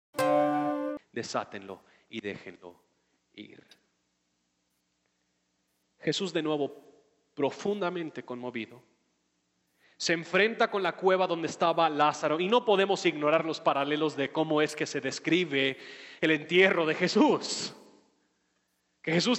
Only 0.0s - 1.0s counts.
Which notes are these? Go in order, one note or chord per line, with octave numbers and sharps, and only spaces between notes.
D3 D4 C5 F#5 G5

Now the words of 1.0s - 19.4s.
desátenlo y déjenlo ir. Jesús de nuevo, profundamente conmovido, se enfrenta con la cueva donde estaba Lázaro y no podemos ignorar los paralelos de cómo es que se describe el entierro de Jesús. Que Jesús